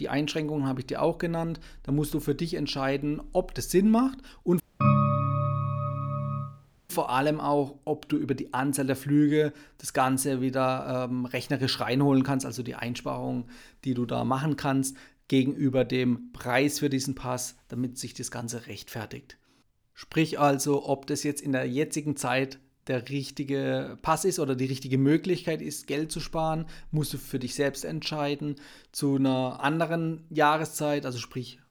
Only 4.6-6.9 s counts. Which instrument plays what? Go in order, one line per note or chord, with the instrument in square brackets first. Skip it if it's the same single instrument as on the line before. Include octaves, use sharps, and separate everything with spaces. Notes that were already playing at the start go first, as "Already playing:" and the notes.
[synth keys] G#2 C#3 D5 C#6 D#6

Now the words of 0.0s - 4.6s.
die Einschränkungen habe ich dir auch genannt. Da musst du für dich entscheiden, ob das Sinn macht und